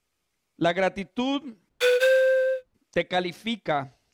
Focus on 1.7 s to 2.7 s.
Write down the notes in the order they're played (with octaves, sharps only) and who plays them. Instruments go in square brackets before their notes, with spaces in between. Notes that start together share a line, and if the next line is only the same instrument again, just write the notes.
[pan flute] B4
C5